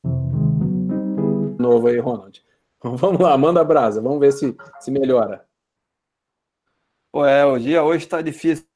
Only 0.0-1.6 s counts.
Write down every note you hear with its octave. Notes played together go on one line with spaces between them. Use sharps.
F2 C3 E3
D2 C3 D#3 G#3
E2 C#3 F#3 B3
G3 C4 D#4
D3 G3 B3 E4 G#4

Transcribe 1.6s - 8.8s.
novo aí, Ronald. Vamos lá, manda brasa. Vamos ver se, se melhora. Pô, é, o dia hoje está difícil